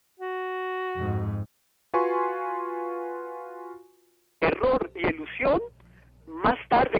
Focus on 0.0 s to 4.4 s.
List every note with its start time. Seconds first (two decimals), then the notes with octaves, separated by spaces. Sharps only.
0.20 F#4
0.96 F2 G#2
1.94 F4 F#4 B4 G#5 C6 C#6